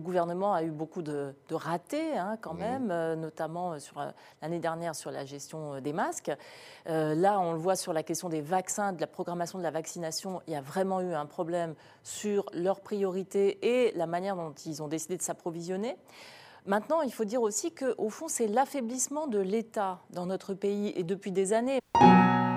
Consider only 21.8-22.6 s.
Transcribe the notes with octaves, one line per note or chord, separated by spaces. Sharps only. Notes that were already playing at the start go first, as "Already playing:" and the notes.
A#5
B2 F#3 G#5